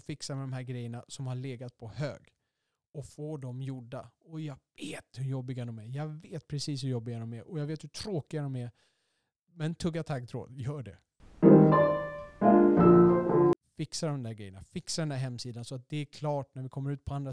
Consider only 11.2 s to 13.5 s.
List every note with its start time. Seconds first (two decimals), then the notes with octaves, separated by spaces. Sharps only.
11.43 D#3 E3 G3 G#3 C4
11.72 D5 C6
12.41 G#3 A#3 D4 F4 D#5
12.77 A#1 A#2 D3 E6
13.09 C5
13.26 D3 F3